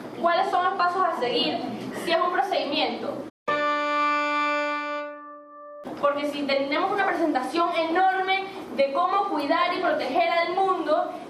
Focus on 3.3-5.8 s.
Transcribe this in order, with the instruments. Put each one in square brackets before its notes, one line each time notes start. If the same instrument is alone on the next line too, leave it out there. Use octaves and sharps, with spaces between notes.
[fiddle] D4 [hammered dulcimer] D5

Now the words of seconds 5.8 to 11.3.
Porque si tenemos una presentación enorme de cómo cuidar y proteger al mundo